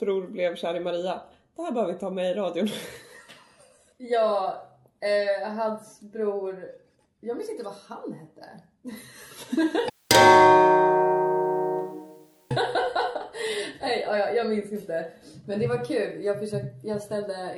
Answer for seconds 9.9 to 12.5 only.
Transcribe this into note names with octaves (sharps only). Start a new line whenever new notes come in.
D#3 F#3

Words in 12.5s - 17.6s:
Nej, ja, ja, jag minns inte. Men det var kul. Jag, försökte, jag, ställde,